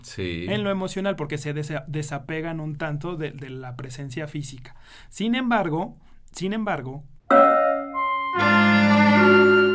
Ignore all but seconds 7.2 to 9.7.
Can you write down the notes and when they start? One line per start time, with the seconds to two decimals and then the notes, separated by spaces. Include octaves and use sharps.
7.31 C#4 C#5 D#5 F5 E6
7.95 C6
8.35 G#2 D4 F4
8.65 F3 G3
9.15 F4 F#4 F6